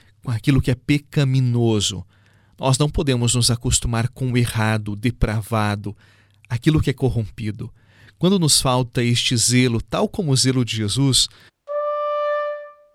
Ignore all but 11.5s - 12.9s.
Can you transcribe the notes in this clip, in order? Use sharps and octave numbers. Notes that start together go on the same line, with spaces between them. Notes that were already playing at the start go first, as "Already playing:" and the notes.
D5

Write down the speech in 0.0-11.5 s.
com aquilo que é pecaminoso. Nós não podemos nos acostumar com o errado, depravado, aquilo que é corrompido. Quando nos falta este zelo, tal como o zelo de Jesus,